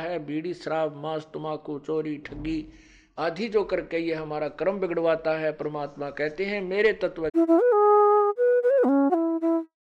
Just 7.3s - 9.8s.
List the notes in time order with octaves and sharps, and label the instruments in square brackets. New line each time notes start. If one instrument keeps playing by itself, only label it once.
[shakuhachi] E4
E4
B4
G#4
B4
B4
C#5
B4
B3
C#4
F#4
E4
E4